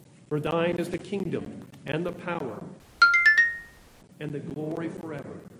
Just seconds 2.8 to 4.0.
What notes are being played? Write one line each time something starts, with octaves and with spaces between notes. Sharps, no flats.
F6
C7
A6
A#6